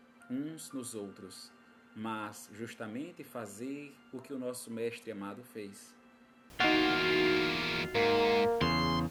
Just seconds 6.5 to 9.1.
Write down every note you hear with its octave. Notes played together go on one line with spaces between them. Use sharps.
E2 A#3 D#4 F4 F#4
G#2 A#3
E2 C#3 C6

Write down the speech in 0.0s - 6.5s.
uns nos outros, mas justamente fazer o que o nosso mestre amado fez: